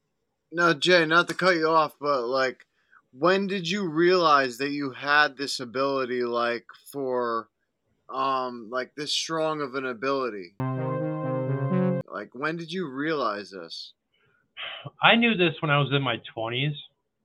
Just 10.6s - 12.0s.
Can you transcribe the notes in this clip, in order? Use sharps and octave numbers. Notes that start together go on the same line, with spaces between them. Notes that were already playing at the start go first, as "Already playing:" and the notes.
Already playing: C3 C5
D#3
D#3
C3
C#3
F#3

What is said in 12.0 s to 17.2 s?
Like, when did you realize this? I knew this when I was in my 20s.